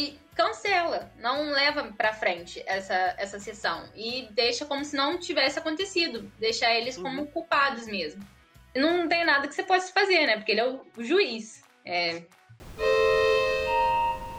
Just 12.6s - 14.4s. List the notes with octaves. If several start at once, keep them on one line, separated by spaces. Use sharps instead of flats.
A4 C5 D#5
A#5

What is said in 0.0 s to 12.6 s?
E cancela, não leva para frente essa, essa sessão e deixa como se não tivesse acontecido, deixa eles uhum. como culpados mesmo. E não tem nada que você possa fazer, né? Porque ele é o, o juiz, é,